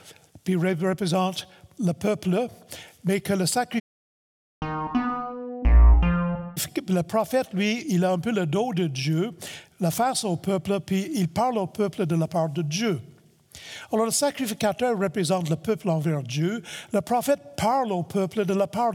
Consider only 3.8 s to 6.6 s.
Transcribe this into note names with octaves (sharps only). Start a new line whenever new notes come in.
D#3
B3
A#1
F3